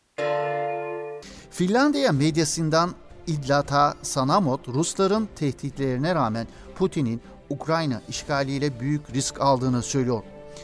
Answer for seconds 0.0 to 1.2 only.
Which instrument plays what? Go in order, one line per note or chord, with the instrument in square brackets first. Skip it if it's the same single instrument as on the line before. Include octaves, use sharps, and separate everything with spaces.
[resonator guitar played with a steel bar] D3 A4 A#4 [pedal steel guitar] F4 [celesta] D5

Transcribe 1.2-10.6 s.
Finlandiya medyasından İdlata Sanamot, Rusların tehditlerine rağmen Putin'in Ukrayna işgaliyle büyük risk aldığını söylüyor.